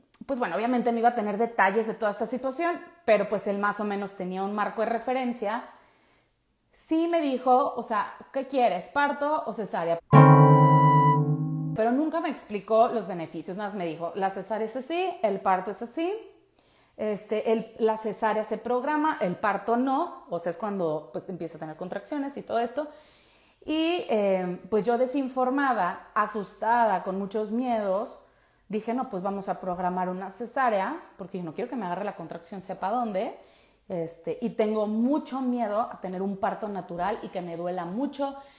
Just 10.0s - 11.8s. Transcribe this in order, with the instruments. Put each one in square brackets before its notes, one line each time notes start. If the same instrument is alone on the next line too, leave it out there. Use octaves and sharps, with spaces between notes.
[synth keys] D3 [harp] D#3 C4 C#4 [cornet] B5